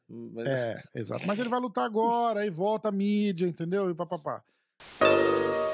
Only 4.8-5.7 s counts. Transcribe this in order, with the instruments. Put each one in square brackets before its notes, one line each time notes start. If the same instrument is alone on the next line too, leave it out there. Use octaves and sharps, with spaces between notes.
[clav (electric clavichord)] G1 A5 [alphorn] A#3 [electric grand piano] C#5 D#5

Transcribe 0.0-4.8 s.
Mas- É, exato. Mas ele vai lutar agora, aí volta a mídia, entendeu? E papapá.